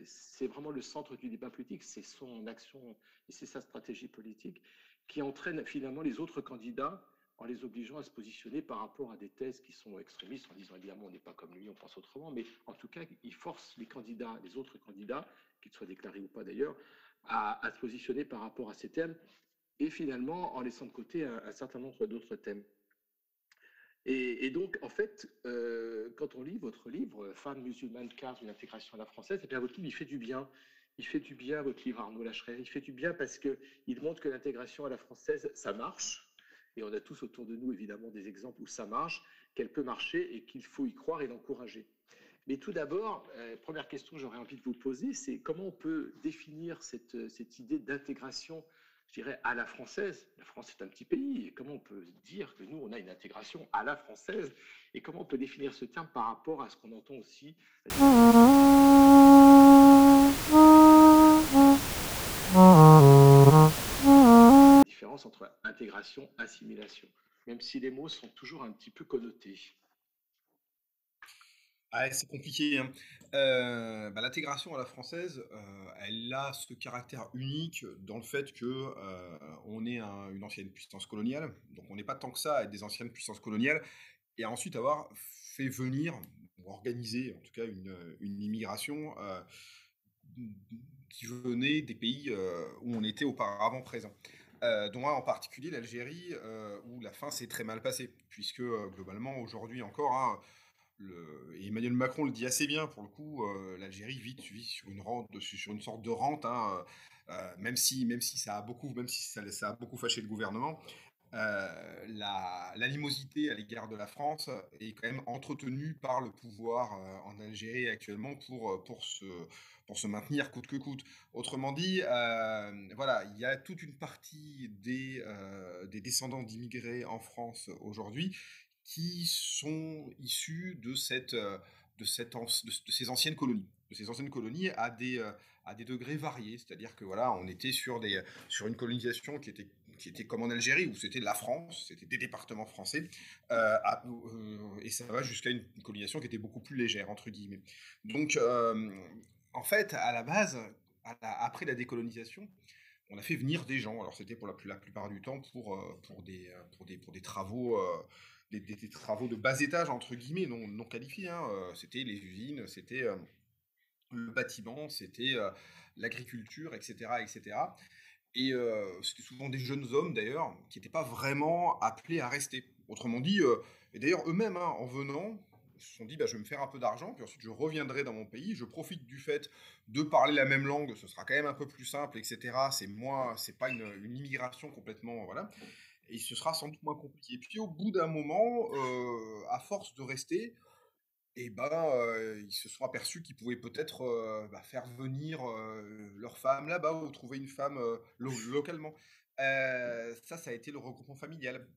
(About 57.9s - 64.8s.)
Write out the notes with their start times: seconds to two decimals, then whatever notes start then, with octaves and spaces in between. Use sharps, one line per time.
57.98 C#4
58.15 A#3
58.32 A#3
58.49 C#4
60.49 D#4
61.50 C#4
62.51 F#3
62.76 D#3
63.00 C#3
63.45 C#3
63.50 D#3
64.01 C#4
64.26 A#3
64.51 C#4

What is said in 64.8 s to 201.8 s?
différence entre intégration, assimilation, même si les mots sont toujours un petit peu connotés ah, c'est compliqué. Hein. Euh, bah, l'intégration à la française, euh, elle a ce caractère unique dans le fait que euh, on est une ancienne puissance coloniale, donc on n'est pas tant que ça à être des anciennes puissances coloniales, et ensuite avoir fait venir, ou organiser en tout cas une, immigration qui venait des pays où on était auparavant présent. Euh, dont en particulier l'Algérie, où la fin s'est très mal passée, puisque globalement aujourd'hui encore, hein, Emmanuel Macron le dit assez bien pour le coup, l'Algérie vit, sur une sorte de rente, hein, même si même si ça a beaucoup, même si ça, beaucoup fâché le gouvernement, euh, l'animosité à l'égard de la France est quand même entretenue par le pouvoir euh, en Algérie actuellement pour, euh, se, maintenir coûte que coûte. Autrement dit, voilà, il y a toute une partie des descendants d'immigrés en France aujourd'hui qui sont issus de, cette, de, cette, de ces anciennes colonies de ces anciennes colonies à des, euh, à des degrés variés. C'est-à-dire que voilà, on était sur, des, sur une colonisation qui était, qui était comme en Algérie, où c'était la France, c'était des départements français, euh, euh, et ça va jusqu'à une, colonisation qui était beaucoup plus légère, entre guillemets. Donc, en fait, à la base, après la décolonisation, on a fait venir des gens. Alors c'était pour la, plupart du temps pour, pour, des, pour, des, pour des travaux, des, des, travaux de bas étage entre guillemets, non, qualifiés. Hein. C'était les usines, c'était le bâtiment, c'était euh, l'agriculture, etc., etc. Et euh, c'était souvent des jeunes hommes d'ailleurs qui n'étaient pas vraiment appelés à rester. Autrement dit, euh, et d'ailleurs eux-mêmes, hein, en venant, se sont dit bah, je vais me faire un peu d'argent, puis ensuite je reviendrai dans mon pays, je profite du fait de parler la même langue, ce sera quand même un peu plus simple, etc. C'est moins, c'est pas une, immigration complètement, voilà. Et ce sera sans doute moins compliqué. Puis au bout d'un moment, à force de rester, et ben euh, ils se sont aperçus qu'ils pouvaient peut-être euh, bah, faire venir euh, leur femme là-bas ou trouver une femme localement. ça, ça a été le regroupement familial.